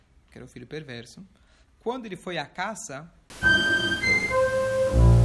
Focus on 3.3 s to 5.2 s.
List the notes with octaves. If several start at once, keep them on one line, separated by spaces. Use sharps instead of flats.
G6
C7
C5
A#1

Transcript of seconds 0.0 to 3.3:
que era o filho perverso, quando ele foi à caça,